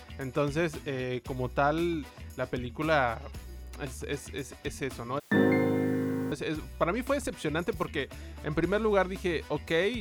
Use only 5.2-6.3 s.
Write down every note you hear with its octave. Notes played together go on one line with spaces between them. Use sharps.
G#2 D#3 F#3 C4 A6
C7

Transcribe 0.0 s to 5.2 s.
Entonces, eh, como tal, la película es, eso, ¿no?